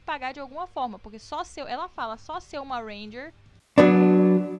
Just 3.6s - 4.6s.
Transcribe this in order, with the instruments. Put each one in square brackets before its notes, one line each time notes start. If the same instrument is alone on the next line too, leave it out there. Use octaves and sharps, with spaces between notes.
[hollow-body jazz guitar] F#3 B3 D4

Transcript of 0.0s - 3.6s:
que pagar de alguma forma, porque só ser, ela fala, só ser uma Ranger